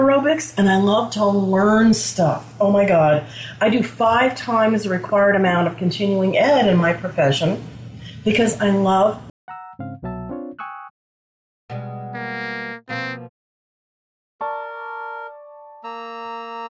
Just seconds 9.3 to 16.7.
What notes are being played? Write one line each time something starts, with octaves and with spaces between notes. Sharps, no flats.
F#5 A#5 E6
G#2 C#3 C4 F5
C2 B2 F#3 E5 A5 E6
C4 D4 F4 C#5
G5 G#5 C#6 D#6 E6 F#6
B2 G3 G#3
A#3
B2 F3 A#3 C4
A#4 D5 A5 C#6
A#3 A#5 E6